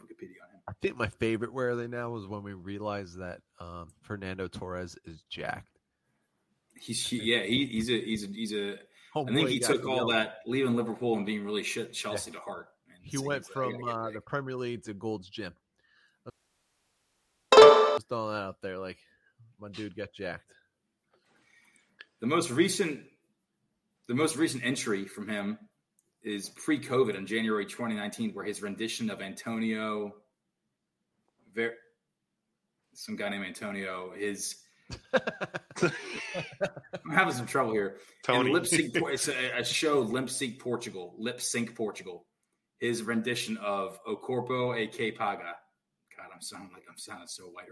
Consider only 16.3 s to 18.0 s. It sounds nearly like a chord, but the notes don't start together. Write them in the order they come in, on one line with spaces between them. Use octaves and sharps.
C5 A4 D5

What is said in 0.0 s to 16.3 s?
Wikipedia on him. I think my favorite where are they now was when we realized that um, Fernando Torres is jacked. He's he, yeah, he, he's a he's a he's a. I Homeboy think he took all yelled. that leaving Liverpool and being really shit Chelsea to heart. And He went like, from uh, the Premier League to Gold's Gym. I